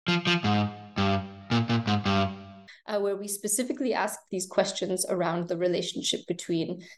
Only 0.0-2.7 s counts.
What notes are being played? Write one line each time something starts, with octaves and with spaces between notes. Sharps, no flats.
F3
F3
G#2
G2
A#2
A#2
G#2
G2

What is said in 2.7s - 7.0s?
uh, where we specifically asked these questions around the relationship between